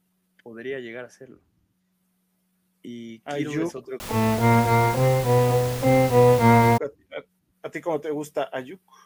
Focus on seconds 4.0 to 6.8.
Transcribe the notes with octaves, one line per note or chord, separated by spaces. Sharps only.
A2 A3
A#2 A#3
A#2 A#3
C3 C4
B2 B3
C3 C4
B2 B3
A#2 A#3